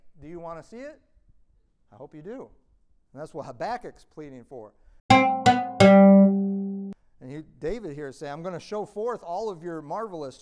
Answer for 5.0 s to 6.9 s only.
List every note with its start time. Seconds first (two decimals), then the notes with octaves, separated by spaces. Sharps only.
5.10 C4
5.46 B3
5.80 G3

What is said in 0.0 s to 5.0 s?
Do you want to see it? I hope you do. And that's what Habakkuk's pleading for.